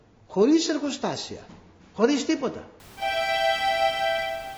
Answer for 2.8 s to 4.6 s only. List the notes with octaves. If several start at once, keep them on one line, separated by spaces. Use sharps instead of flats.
E5 G5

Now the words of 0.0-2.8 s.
Χωρίς εργοστάσια. Χωρίς τίποτα.